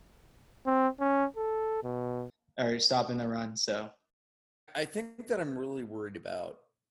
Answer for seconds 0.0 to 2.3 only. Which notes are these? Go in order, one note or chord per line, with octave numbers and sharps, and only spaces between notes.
C4
C#4
A4
B2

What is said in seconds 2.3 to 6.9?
or stopping the run. So, I think that I'm really worried about